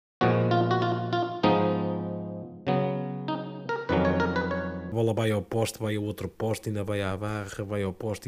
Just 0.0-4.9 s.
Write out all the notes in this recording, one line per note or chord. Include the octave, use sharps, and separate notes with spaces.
A#2 F3 G#3 B3 F#4
F4
F#4
F4
F4
G#2 F3 G#3 B3 D#4
C#3 F#3 B3
D#4
A#4
F2 D#3 F#3 C#4 B4
C#5
A#4
B4
C#5